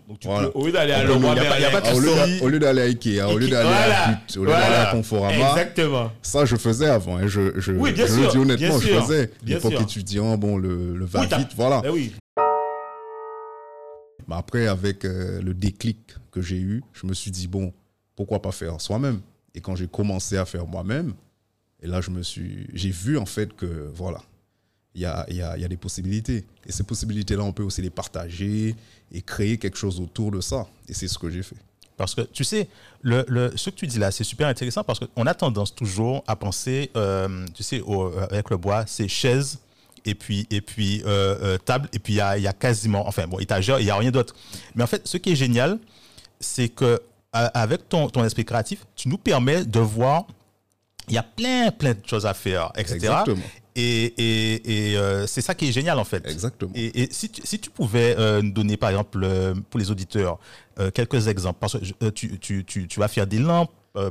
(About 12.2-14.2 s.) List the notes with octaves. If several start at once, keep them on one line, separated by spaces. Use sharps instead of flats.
A4 D5 F#5 A#5 D#6 E6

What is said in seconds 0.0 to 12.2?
Donc, tu Voilà. peux, au lieu d'aller à Leroy Merlin, au lieu d'aller à Ikea, au lieu d'aller Voilà. à But, au lieu Voilà. d'aller à Conforama, Exactement. ça, je faisais avant. hein. Je, je, Oui, bien je sûr, le dis honnêtement, bien je faisais. L'époque étudiant, bon, le, le Oui, va-vite, voilà. Oui.